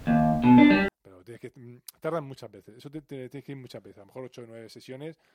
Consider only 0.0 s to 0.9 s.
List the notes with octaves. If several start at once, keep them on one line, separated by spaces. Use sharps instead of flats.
D#2
B2
D4
G3